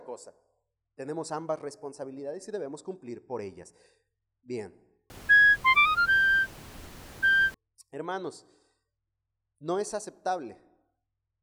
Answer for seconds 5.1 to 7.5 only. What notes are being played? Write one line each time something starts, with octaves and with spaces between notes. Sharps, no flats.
G#6
C6
D6
D#6
F6
G6
G6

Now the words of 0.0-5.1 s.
cosa. Tenemos ambas responsabilidades y debemos cumplir por ellas. Bien,